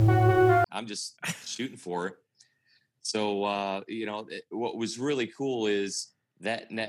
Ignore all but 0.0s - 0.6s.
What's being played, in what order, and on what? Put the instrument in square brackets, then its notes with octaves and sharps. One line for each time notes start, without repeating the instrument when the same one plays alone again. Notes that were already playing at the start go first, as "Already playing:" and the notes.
Already playing: [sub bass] A2
[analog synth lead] F#4
F#4
F4